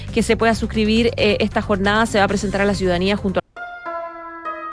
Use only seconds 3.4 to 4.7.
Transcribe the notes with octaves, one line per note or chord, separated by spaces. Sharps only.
F5
E4
D#5